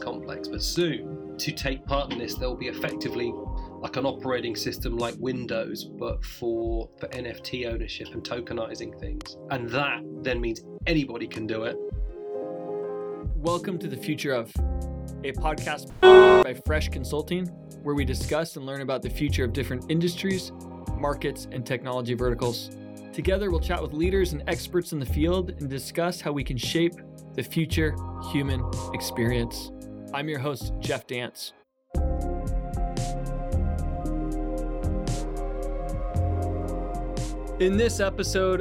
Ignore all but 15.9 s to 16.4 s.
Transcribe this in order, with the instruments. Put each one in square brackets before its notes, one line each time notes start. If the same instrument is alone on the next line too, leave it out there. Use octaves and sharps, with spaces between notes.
[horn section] A#2 F3 G#3 F#4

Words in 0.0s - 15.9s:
complex. But soon, to take part in this, there will be effectively like an operating system like Windows, but for, for NFT ownership and tokenizing things. And that then means anybody can do it. Welcome to the Future of, a podcast